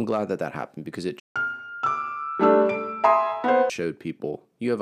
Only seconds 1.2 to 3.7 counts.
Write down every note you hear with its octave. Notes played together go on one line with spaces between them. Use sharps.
F6
D6 E6
G3 A3 D4 E6
D7
E5 G#5 A#5 C6 D#6
B3 C5